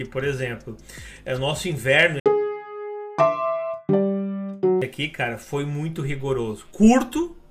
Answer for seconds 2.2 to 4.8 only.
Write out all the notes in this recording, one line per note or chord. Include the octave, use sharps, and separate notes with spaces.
G#4
E5 C6 D6
G3 D5
F#3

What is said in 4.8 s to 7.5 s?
aqui, cara, foi muito rigoroso. Curto,